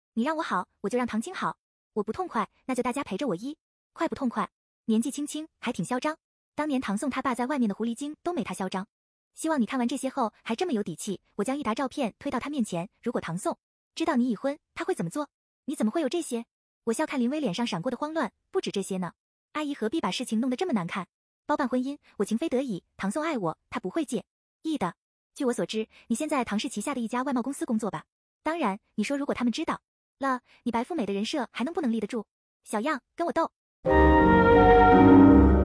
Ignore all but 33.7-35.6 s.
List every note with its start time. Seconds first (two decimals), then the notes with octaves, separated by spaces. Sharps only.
33.86 C#2 D#3 G4 C5 A#5
34.18 F#1 A#4
34.52 G1 D4 F#5
34.92 G2 G3 C#4 D#4 F#4
35.30 C#2 G2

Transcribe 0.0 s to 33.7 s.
你让我好，我就让唐青好。我不痛快，那就大家陪着我一快不痛快。年纪轻轻还挺嚣张，当年唐宋他爸在外面的狐狸精都没他嚣张。希望你看完这些后还这么有底气。我将一沓照片推到他面前。如果唐宋知道你已婚，他会怎么做？你怎么会有这些？我笑看林薇脸上闪过的慌乱。不止这些呢，阿姨何必把事情弄得这么难看？包办婚姻，我情非得已。唐宋爱我，他不会介意的。据我所知，你现在唐氏旗下的一家外贸公司工作吧？当然，你说如果他们知道。了，你白富美的人设还能不能立得住？小样，跟我斗！